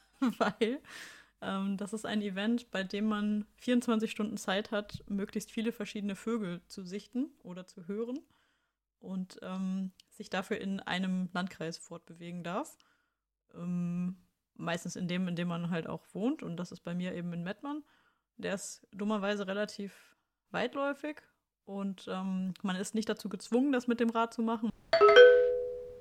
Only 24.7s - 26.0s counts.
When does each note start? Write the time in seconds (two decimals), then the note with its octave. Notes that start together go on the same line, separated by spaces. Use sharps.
24.93 E5
25.01 G#4
25.08 E5
25.16 B4